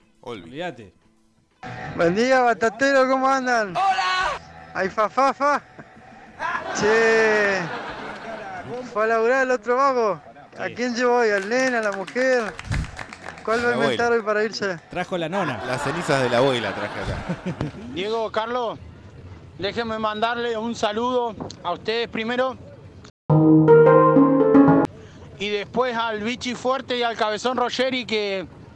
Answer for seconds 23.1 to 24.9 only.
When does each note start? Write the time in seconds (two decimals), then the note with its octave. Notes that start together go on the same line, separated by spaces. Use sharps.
23.30 D#3
23.68 A#4
23.86 C5
24.16 C#4
24.40 A4
24.55 C#4
24.68 E3